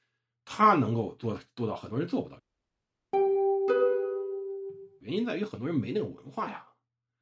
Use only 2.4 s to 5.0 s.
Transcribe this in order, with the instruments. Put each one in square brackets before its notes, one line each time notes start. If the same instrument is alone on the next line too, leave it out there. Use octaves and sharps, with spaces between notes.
[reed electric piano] G4 [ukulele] G5
[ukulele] G#4 B4